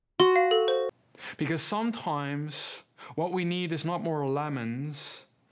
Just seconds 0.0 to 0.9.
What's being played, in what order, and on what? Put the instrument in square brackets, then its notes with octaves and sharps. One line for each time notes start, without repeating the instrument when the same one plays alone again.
[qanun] F#4 [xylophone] C6
[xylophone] F5
A4
C5